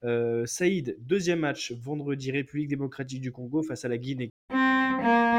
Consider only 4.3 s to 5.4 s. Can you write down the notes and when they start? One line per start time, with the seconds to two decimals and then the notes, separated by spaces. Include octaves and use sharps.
4.52 C4
5.01 A#3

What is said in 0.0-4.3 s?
Saïd, deuxième match, vendredi, République démocratique du Congo face à la Guinée.